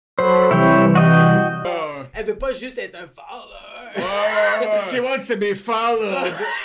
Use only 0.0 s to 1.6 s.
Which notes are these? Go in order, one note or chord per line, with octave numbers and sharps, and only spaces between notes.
F#3 A4 C5 B5
C3 E3 G3 E4 C#5 G5
F#4 D#5 G5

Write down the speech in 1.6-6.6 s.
Ouais, ouais. elle veut pas juste être un follower. Ouais, She wants to be followed.